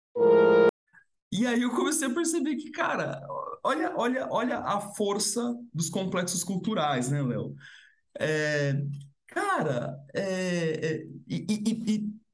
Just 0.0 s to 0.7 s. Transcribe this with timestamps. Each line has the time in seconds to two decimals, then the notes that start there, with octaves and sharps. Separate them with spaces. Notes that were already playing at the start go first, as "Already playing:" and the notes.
0.18 A2 F3 G#3 A#4